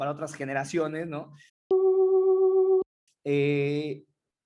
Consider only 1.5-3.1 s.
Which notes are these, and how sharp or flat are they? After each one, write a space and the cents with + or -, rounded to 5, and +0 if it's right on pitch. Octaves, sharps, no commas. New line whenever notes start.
F#4 +40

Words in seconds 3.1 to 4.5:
Eh,